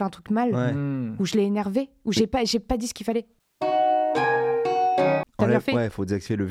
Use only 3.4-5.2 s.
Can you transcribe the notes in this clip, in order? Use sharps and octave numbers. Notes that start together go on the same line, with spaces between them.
D#4 F#4
C3 A#4 G5 G#5
F#4
D#3 F#3 C#4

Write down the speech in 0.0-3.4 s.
un truc mal, Ouais. Hmm. ou je l'ai énervé, ou j'ai pas, j'ai pas dit ce qu'il fallait.